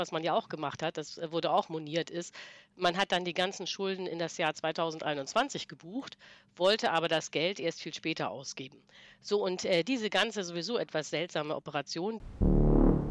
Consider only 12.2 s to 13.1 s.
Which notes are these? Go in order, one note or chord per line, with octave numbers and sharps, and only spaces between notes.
D1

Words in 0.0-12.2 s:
was man ja auch gemacht hat, das wurde auch moniert, ist, man hat dann die ganzen Schulden in das Jahr 2021 gebucht, wollte aber das Geld erst viel später ausgeben. So und diese ganze sowieso etwas seltsame Operation